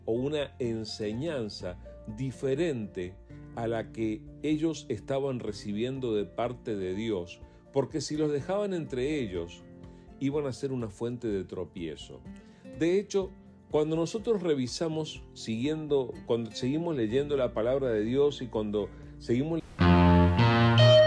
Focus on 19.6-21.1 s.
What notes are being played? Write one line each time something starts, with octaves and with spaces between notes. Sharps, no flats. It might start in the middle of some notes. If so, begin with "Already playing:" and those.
F2
A#2
D#5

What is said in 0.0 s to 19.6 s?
o una enseñanza diferente a la que ellos estaban recibiendo de parte de Dios, porque si los dejaban entre ellos, iban a ser una fuente de tropiezo. De hecho, cuando nosotros revisamos, siguiendo, cuando seguimos leyendo la palabra de Dios y cuando seguimos